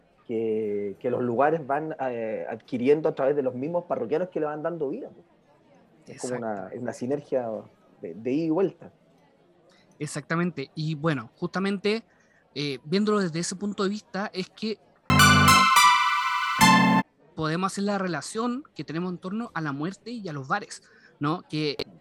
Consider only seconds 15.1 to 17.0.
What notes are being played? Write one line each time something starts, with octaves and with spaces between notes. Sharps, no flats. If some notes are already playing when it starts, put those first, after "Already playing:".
Already playing: F#2 D3 G3 B3 C6 E6
D6 F#6
C6 E6
B5 D6
C3 F#3 A3 C4 A5 C6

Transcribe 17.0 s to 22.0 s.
podemos hacer la relación que tenemos en torno a la muerte y a los bares, ¿no? Que